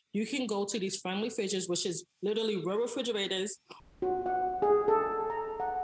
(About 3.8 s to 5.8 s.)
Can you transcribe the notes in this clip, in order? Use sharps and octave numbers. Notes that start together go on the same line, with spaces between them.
F#4
F#5
G#4
A4
A#5
F#5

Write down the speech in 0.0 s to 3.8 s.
you can go to these friendly fridges which is literally real refrigerators